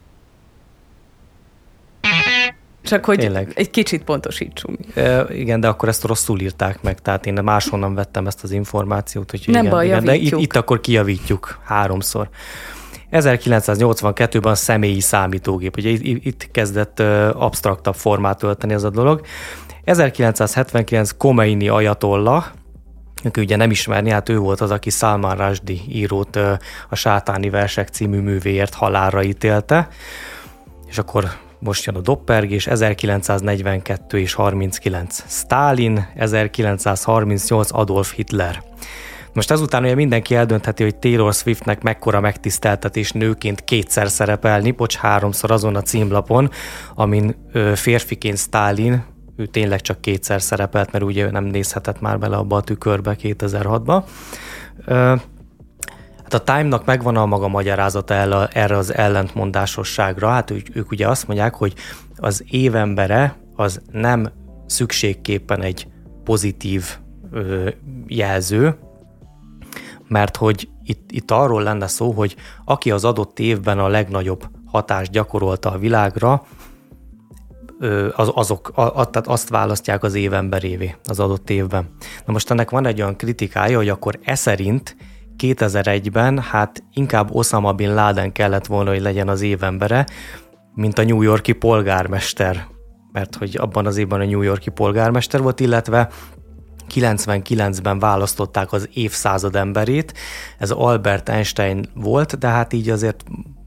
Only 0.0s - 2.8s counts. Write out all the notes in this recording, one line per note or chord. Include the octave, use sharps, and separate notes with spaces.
G#3
E3
G#4
B3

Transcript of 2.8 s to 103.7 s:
Csak hogy tényleg. egy kicsit pontosítsunk. E, igen, de akkor ezt rosszul írták meg, tehát én máshonnan vettem ezt az információt. Hogy Nem igen, baj, igen, de itt, itt akkor kijavítjuk háromszor. 1982-ben személyi számítógép, ugye itt, itt kezdett absztraktabb formát ölteni ez a dolog. 1979 Khomeini ajatolla, aki ugye nem ismerni, hát ő volt az, aki Salman Rushdie írót a Sátáni Versek című művéért halálra ítélte, és akkor most jön a doppergés, 1942 és 39 Stalin, 1938 Adolf Hitler. Most ezután ugye mindenki eldöntheti, hogy Taylor Swiftnek mekkora megtiszteltetés nőként kétszer szerepelni, bocs, háromszor azon a címlapon, amin ö, férfiként Stalin, ő tényleg csak kétszer szerepelt, mert ugye nem nézhetett már bele abba a tükörbe 2006-ba. Ö, Hát a Time-nak megvan a maga magyarázata erre az ellentmondásosságra. Hát ők, ugye azt mondják, hogy az évembere az nem szükségképpen egy pozitív jelző, mert hogy itt, itt arról lenne szó, hogy aki az adott évben a legnagyobb hatást gyakorolta a világra, az, azok, a, tehát azt választják az évemberévé az adott évben. Na most ennek van egy olyan kritikája, hogy akkor e szerint 2001-ben hát inkább Osama Bin Laden kellett volna, hogy legyen az évembere, mint a New Yorki polgármester, mert hogy abban az évben a New Yorki polgármester volt, illetve 99-ben választották az évszázad emberét, ez Albert Einstein volt, de hát így azért